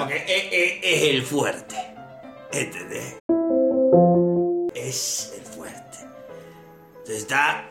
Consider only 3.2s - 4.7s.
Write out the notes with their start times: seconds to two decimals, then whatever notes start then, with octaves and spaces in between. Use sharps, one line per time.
3.29 E4
3.50 C4
3.71 C4
3.92 F3
4.14 F4
4.36 F4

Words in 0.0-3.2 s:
porque es, es- es el fuerte. ¿Entendés?